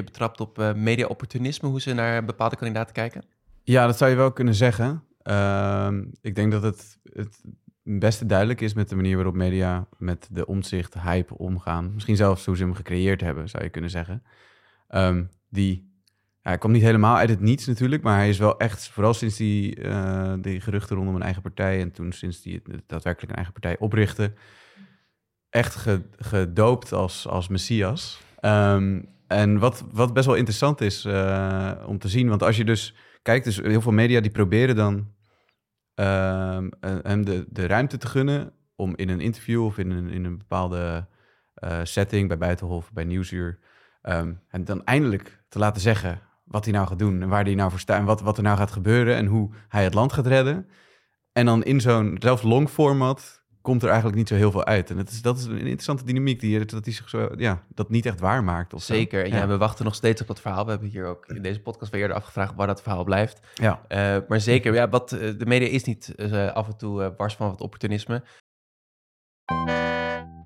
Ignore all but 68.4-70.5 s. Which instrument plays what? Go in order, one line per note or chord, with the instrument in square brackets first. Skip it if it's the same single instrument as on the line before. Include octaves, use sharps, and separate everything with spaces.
[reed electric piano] E2 G5 [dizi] C6
[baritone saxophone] B3 [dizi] D5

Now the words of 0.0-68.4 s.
betrapt op media-opportunisme, hoe ze naar bepaalde kandidaten kijken? Ja, dat zou je wel kunnen zeggen. Ehm, ik denk dat het het beste duidelijk is met de manier waarop media met de omzicht, hype omgaan. Misschien zelfs hoe ze hem gecreëerd hebben, zou je kunnen zeggen. Ehm, die, hij komt niet helemaal uit het niets natuurlijk, maar hij is wel echt, vooral sinds die, eh, die geruchten rondom een eigen partij en toen sinds het daadwerkelijk een eigen partij oprichtte, echt ge- gedoopt als, als messias. Ehm, en wat, wat best wel interessant is eh, om te zien, want als je dus kijkt, dus heel veel media die proberen dan ehm, eh, hem de, de ruimte te gunnen om in een interview of in een, in een bepaalde eh, setting bij Buitenhof, bij Nieuwsuur, ehm, en dan eindelijk te laten zeggen wat hij nou gaat doen en waar hij nou voor staat en wat, wat er nou gaat gebeuren en hoe hij het land gaat redden. En dan in zo'n, zelfs long format, komt er eigenlijk niet zo heel veel uit. En dat is, dat is een interessante dynamiek, die, dat hij zich zo, ja, dat niet echt waar maakt. Of. Zeker. Ja. we wachten nog steeds op dat verhaal. We hebben hier ook in deze podcast weer eerder afgevraagd waar dat verhaal blijft. Ja. Eh, maar zeker, ja, wat, eh, de media is niet eh, af en toe eh wars van wat opportunisme.